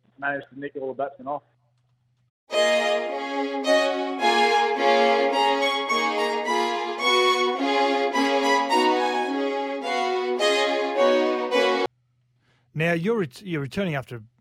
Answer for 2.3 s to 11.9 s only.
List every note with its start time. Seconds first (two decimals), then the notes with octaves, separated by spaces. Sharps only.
2.52 A#3 F4 G#4 D#5
3.09 C#4 G#4
3.64 C#4 F#4 D#5
4.21 A#3 F4 G#4 G#5
4.78 A#3 C#4 F4 G#4
5.33 C#4 G#4 A#5
5.61 C#6
5.89 A#3 D#4 G#4 C#6
6.18 A#5
6.45 A#3 F4 G#4 B5
7.01 B3 F#4 C#6
7.58 C#4 F4 G#4
8.14 A#3 C#4 G#4 B5
8.43 B5
8.70 B3 D#4 F#4 A#5
8.99 G#5
9.27 C#4 G#4
9.83 B3 F#4 F5
10.39 C#4 F4 G#4 D#5
10.96 B3 D#4 F#4 C#5
11.51 A#3 C#4 F#4 B4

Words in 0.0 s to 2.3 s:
managed to nick all the batsmen off.